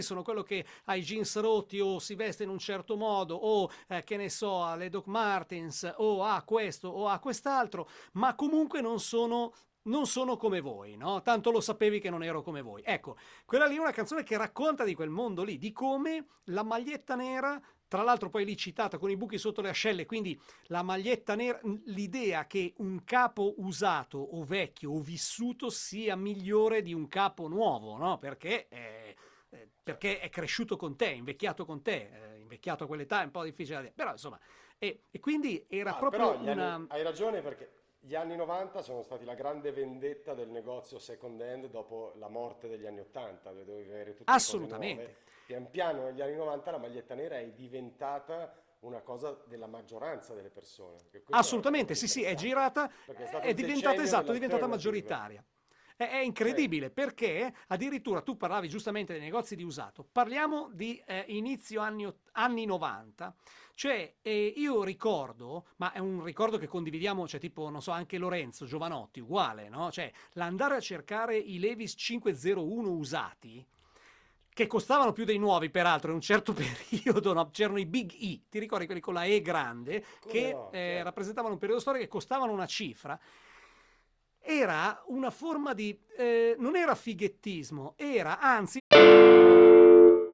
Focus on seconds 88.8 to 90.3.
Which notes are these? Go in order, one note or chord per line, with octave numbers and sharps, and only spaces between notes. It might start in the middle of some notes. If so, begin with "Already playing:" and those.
F4 A4 D5